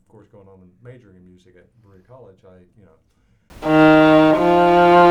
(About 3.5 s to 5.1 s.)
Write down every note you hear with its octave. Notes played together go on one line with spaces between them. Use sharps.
D#3
F3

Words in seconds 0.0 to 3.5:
of course going on and majoring in music at Berea College, I you know